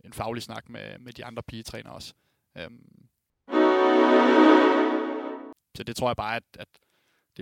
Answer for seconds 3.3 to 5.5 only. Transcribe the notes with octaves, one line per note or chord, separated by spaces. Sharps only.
B3 C#4 D#4 E4 F#4 A4